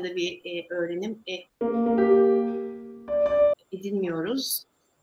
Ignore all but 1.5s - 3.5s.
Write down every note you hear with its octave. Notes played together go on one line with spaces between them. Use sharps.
A#3
A#3
G4
D5
D5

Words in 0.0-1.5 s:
da bir e, öğrenim e,